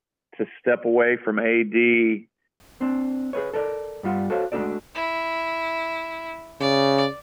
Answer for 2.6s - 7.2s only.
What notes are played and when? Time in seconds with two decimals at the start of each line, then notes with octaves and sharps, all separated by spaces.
2.81 C4 D4
3.33 G#4 A4 B4 C#5
3.54 A4 A#4 D5
4.03 G2 G3 F4 F#5
4.30 F#4 A4 C5 C#5 F5
4.52 G#3 A3 D4 F#4 A4 D5
4.95 E4
6.61 C#3 D5